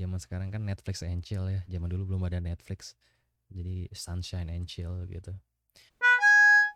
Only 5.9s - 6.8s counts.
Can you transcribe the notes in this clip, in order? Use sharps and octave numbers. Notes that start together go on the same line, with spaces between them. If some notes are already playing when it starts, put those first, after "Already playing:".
B4
G#5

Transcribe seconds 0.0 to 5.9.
zaman sekarang kan Netflix and chill ya. Zaman dulu belum ada Netflix. Jadi sunshine and chill gitu.